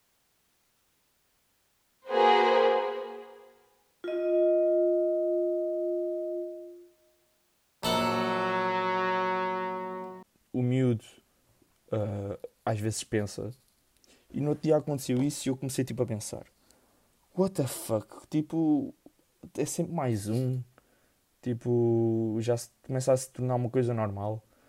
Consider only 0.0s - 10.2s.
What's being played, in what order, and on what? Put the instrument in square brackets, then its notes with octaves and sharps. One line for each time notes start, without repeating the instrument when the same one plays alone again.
[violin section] A#3 F#4 G#4 B4 C5
[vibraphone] F4 D#5
[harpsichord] A#1 A4 F#5 [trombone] F#3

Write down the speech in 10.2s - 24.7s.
o miúdo uh, às vezes pensa. E no outro dia aconteceu isso e eu comecei tipo a pensar. what the fuck? Tipo, é sempre mais um. Tipo, já se, começa a se tornar uma coisa normal.